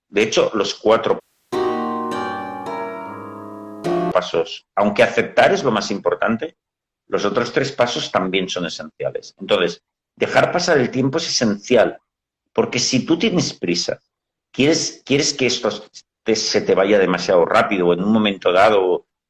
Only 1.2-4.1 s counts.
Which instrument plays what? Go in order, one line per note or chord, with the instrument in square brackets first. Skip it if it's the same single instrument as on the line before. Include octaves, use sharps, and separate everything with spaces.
[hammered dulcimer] A#2 C6 [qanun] D#4 F#4 G4
[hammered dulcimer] G2 C#4 [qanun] D5 G5
[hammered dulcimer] E4 A#5 [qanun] A#4
[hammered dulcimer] G#2
[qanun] F3 A3 D4 [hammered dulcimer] F#4 D#5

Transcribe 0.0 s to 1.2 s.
De hecho, los cuatro